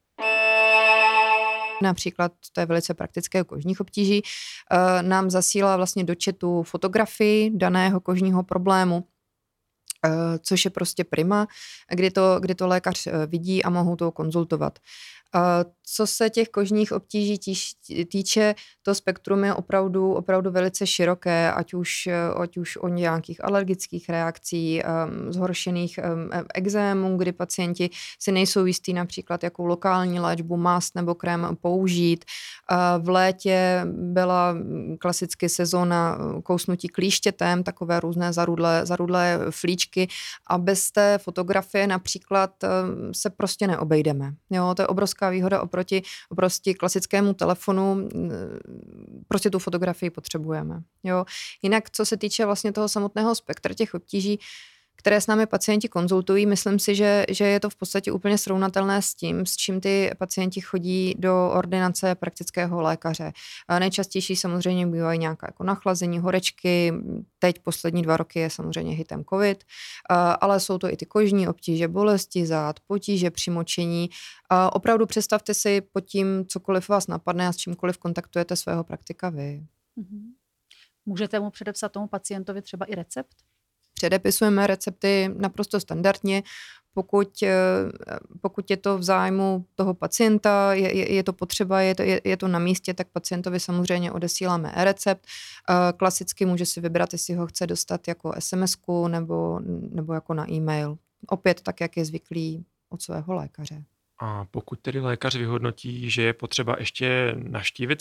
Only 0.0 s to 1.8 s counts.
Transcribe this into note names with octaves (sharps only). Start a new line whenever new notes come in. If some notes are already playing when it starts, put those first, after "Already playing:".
A3 E7